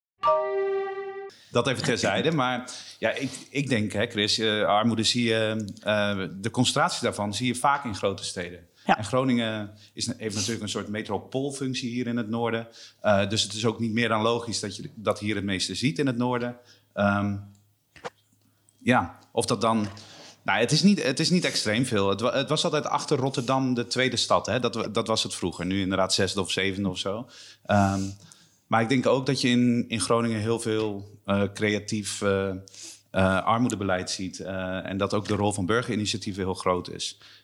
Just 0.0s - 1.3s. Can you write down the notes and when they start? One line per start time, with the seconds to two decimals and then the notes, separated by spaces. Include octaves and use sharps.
0.23 G4 D#5 A#5 D6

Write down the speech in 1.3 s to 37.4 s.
Dat even terzijde. Maar ja, ik, ik denk, hè, Chris, armoede zie je, de concentratie daarvan zie je vaak in grote steden. Ja. En Groningen is, heeft natuurlijk een soort metropoolfunctie hier in het noorden. dus het is ook niet meer dan logisch dat je dat hier het meeste ziet in het noorden. Um, ja, of dat dan nou, het is niet, het is niet extreem veel. Het, het was altijd achter Rotterdam de tweede stad. Hè? Dat, dat was het vroeger. Nu inderdaad zesde of zevende of zo. Um, maar ik denk ook dat je in, in Groningen heel veel uh, creatief uh, uh, armoedebeleid ziet. en dat ook de rol van burgerinitiatieven heel groot is.